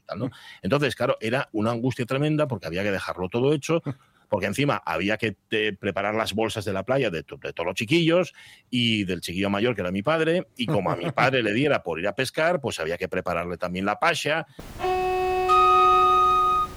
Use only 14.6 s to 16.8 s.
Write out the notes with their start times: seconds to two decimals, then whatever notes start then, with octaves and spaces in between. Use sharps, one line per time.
14.80 F#4
15.49 D#6